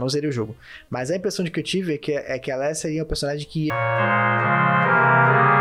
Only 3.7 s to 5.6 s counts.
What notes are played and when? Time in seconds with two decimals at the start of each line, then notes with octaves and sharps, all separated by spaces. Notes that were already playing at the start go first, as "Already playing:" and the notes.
Already playing: A#2 C#5
3.97 A#2 G#3 C5
4.40 C#3 F3 G#3 C5
4.83 C3 E3 A#3 A#4
5.26 C#3 G3 A#3 G#4